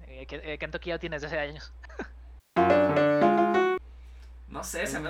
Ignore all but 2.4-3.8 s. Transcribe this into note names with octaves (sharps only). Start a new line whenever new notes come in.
F#2 F4
D4
D3
D4
G#3 F4
F4
F#4